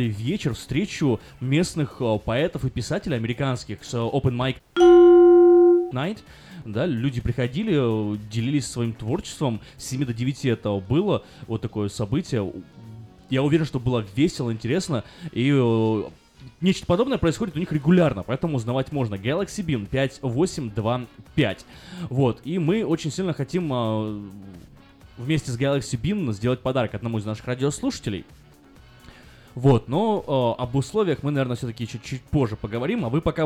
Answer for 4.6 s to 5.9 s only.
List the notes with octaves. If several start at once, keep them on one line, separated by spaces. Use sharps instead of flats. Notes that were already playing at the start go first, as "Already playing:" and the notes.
F4 F#5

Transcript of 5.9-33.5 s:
Night. Да, люди приходили, делились своим творчеством. С 7 до 9 это было вот такое событие. я уверен, что было весело, интересно, и нечто подобное происходит у них регулярно, поэтому узнавать можно. Galaxy Beam 5825. Вот, и мы очень сильно хотим вместе с Galaxy Beam сделать подарок одному из наших радиослушателей. Вот, но э, об условиях мы, наверное, все-таки чуть-чуть позже поговорим, а вы пока